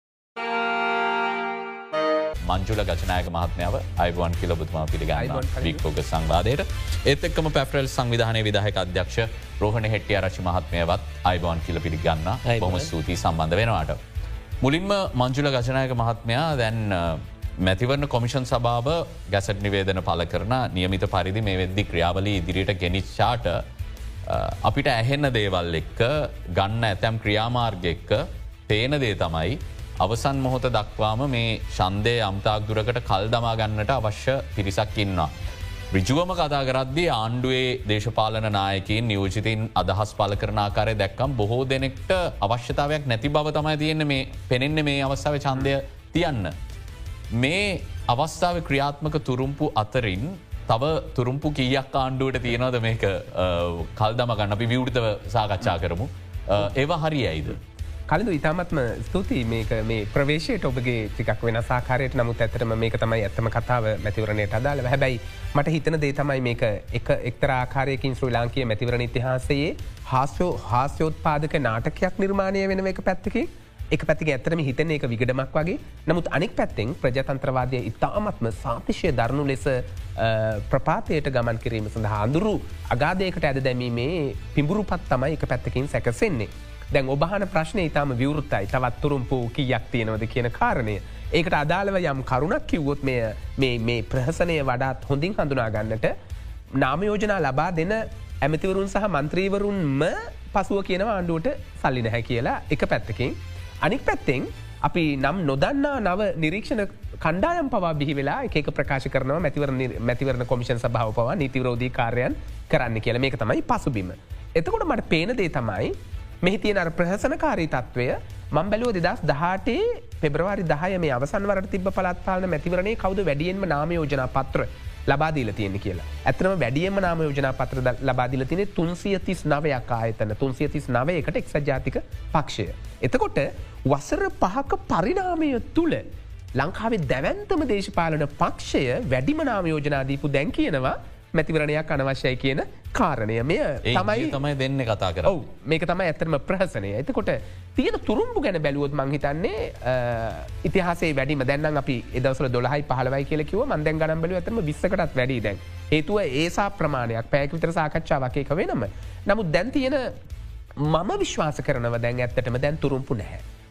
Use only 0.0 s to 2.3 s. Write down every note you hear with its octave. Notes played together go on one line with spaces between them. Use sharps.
F3 A#3 G4
G#2 D#3 D#5